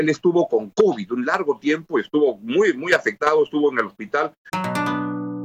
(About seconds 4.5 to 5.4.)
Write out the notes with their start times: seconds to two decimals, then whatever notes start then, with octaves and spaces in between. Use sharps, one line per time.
4.53 F#3
4.64 B2
4.75 D4
4.86 B3